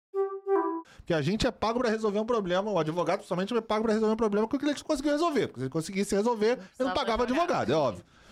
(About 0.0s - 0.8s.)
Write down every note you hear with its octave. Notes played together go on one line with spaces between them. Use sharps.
G4
G4
E4